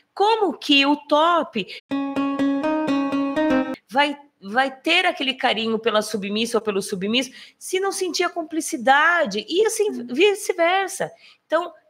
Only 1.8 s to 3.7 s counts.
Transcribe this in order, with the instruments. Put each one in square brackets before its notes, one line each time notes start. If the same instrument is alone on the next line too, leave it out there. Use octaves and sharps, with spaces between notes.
[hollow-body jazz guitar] C#4
C#4
C#4
D#4
C#4
C#4
D#4
C4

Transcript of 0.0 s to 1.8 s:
Como que o top